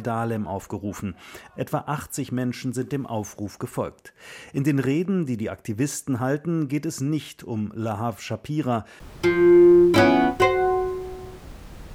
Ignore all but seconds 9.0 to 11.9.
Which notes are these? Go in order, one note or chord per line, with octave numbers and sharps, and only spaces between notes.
F3
B3 C#4 E4
F#4 C5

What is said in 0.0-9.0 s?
Dahlem aufgerufen. Etwa 80 Menschen sind dem Aufruf gefolgt. In den Reden, die die Aktivisten halten, geht es nicht um Lahav Shapira,